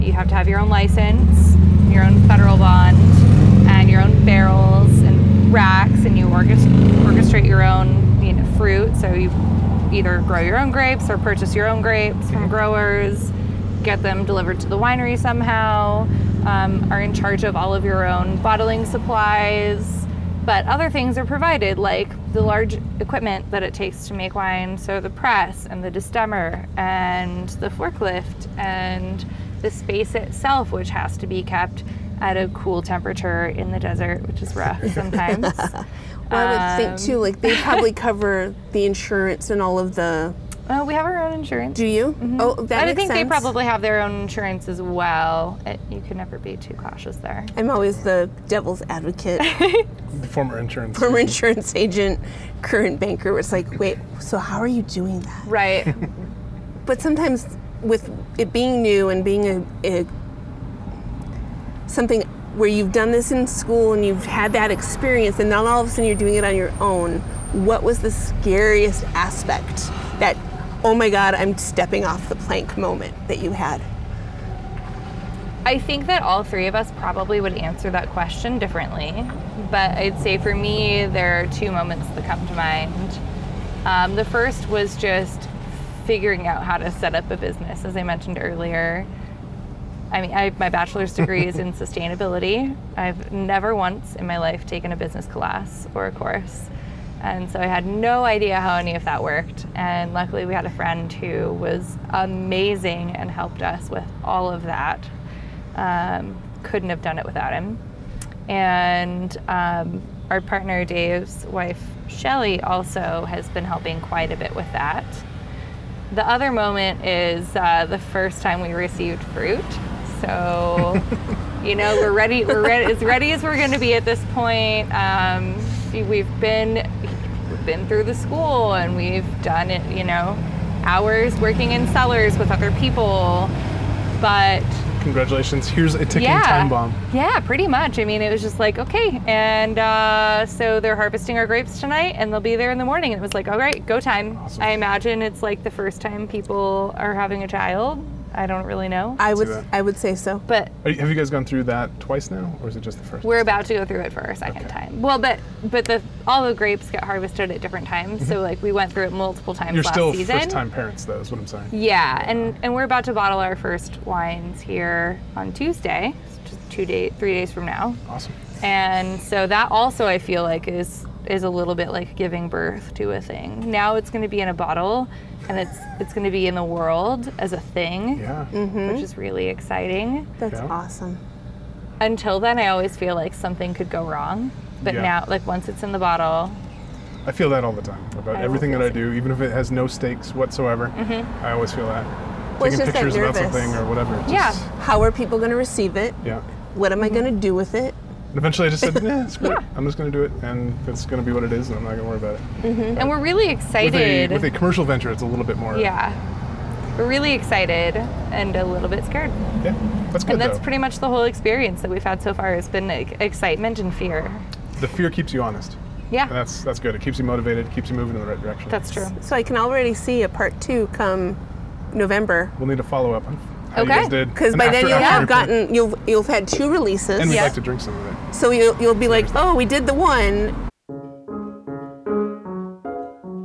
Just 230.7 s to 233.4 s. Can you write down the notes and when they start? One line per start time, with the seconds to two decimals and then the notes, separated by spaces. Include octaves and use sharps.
230.89 C#3
231.28 G#3 C#4 G#4
231.67 C#3
232.06 G#3 C#4 G#4
232.45 F#3
232.84 C#4 G#4 B4 F5
233.24 F#3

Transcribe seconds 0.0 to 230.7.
You have to have your own license, your own federal bond, and your own barrels racks, and you orchestrate your own you know fruit. So you either grow your own grapes or purchase your own grapes from growers, get them delivered to the winery somehow. Um, are in charge of all of your own bottling supplies but other things are provided like the large equipment that it takes to make wine so the press and the destemmer and the forklift and the space itself which has to be kept at a cool temperature in the desert which is rough sometimes Well, I would think Um, too, like they probably cover the insurance and all of the. oh we have our own insurance Do you? Oh, that I makes think they probably have their own insurance as well. It, you can never be too cautious there. I'm always the devil's advocate, The former insurance. former insurance agent, current banker. where It's like, wait, so how are you doing that? Right. But sometimes with it being new and being a, a something where you've done this in school and you've had that experience and now all of a sudden you're doing it on your own, what was the scariest aspect that oh my god, I'm stepping off the plank moment that you had? I think that all three of us probably would answer that question differently. But I'd say for me, there are two moments that come to mind. Um, the first was just figuring out how to set up a business, as I mentioned earlier. I mean, I, my bachelor's degree is in sustainability. I've never once in my life taken a business class or a course. And so I had no idea how any of that worked. And luckily, we had a friend who was amazing and helped us with all of that. Um, couldn't have done it without him. And um, our partner Dave's wife Shelly also has been helping quite a bit with that. The other moment is uh, the first time we received fruit. So, you know, we're ready. We're ready, as ready as we're going to be at this point. Um, we've been we've been through the school and we've done it. You know, hours working in cellars with other people, but Congratulations. Here's a ticking yeah, time bomb. Yeah, pretty much. I mean, it was just like, okay. And uh, so they're harvesting our grapes tonight and they'll be there in the morning. And it was like, all right, go time. Awesome. I imagine it's like the first time people are having a child. I don't really know. I would. I would say so. But Are you, have you guys gone through that twice now, or is it just the first? we're about to go through it for our second Okay. time. Well, but but the all the grapes get harvested at different times. So like we went through it multiple times Mm-hmm. You're last still season. first-time parents, though, is what I'm saying. Yeah, and and we're about to bottle our first wines here on Tuesday, just two day, three days from now. Awesome. And so that also I feel like is is a little bit like giving birth to a thing. Now it's going to be in a bottle and it's it's going to be in the world as a thing, Yeah. which is really exciting. That's Yeah. awesome. Until then I always feel like something could go wrong. But Yeah. now like once it's in the bottle, I feel that all the time about I everything that I do, even if it has no stakes whatsoever. Mm-hmm. I always feel that. Well, it's Taking just that pictures about something or whatever. it's Yeah. How are people going to receive it? yeah. What am I going to Mm-hmm. do with it? And eventually I just said, yeah, it's great. I'm just going to do it, and it's going to be what it is, and I'm not going to worry about it. Mm-hmm. and we're really With a, excited. with a commercial venture, it's a little bit more. yeah. we're really excited and a little bit scared. Yeah, that's good And that's though. pretty much the whole experience that we've had so far. Has been like, excitement and fear. the fear keeps you honest. Yeah, And that's that's good. It keeps you motivated, keeps you moving in the right direction. that's true. So I can already see a part two come November. We'll need a follow up on how you Okay. guys did. Because And by then you'll have your gotten you'll you'll have had two releases. And we'd Yeah. like to drink some of it. So you'll you'll be like, oh, we did the one.